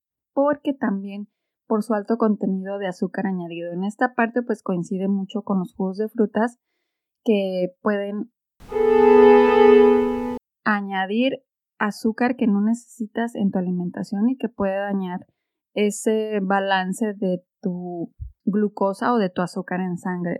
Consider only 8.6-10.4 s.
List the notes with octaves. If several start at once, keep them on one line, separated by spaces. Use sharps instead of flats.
B3 G#4 A4 B4